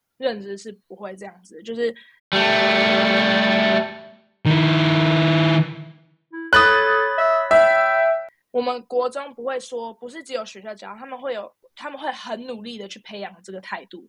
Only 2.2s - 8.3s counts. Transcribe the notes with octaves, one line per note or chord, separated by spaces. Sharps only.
G3 A3
D#3 E4
E4
A4 C#5 B5 D#6 F#6 A6
E5
E5 G5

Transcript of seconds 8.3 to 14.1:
我们国中不会说，不是只有学校教，他们会有，他们会很努力的去培养这个态度。